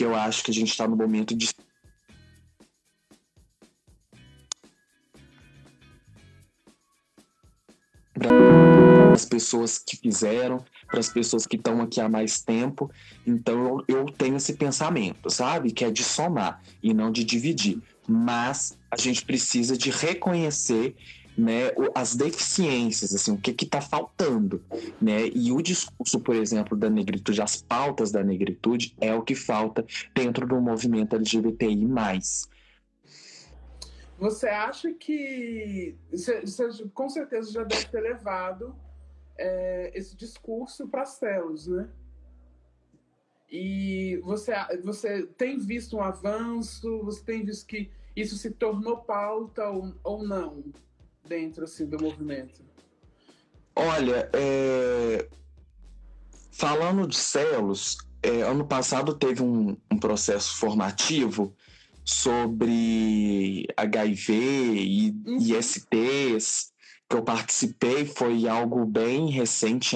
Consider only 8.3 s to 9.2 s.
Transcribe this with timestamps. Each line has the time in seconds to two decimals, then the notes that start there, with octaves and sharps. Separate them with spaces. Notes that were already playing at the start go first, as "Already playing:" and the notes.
Already playing: B3 D#4 B4
8.39 F#3
8.50 E3
8.78 F#3
8.99 G#3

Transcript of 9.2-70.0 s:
as pessoas que fizeram, para as pessoas que estão aqui há mais tempo. Então eu, eu, tenho esse pensamento, sabe? Que é de somar e não de dividir. Mas a gente precisa de reconhecer né, as deficiências, assim, o que está faltando, né? E o discurso, por exemplo, da negritude, as pautas da negritude é o que falta dentro do movimento LGBTI+. Você acha que você, com certeza já deve ter levado é, esse discurso para células, né? E você, você tem visto um avanço? Você tem visto que isso se tornou pauta ou, ou não? Dentro assim, do movimento? Olha, é... falando de celos, é, ano passado teve um, um, processo formativo sobre HIV e uhum. ISTs que eu participei, foi algo bem recente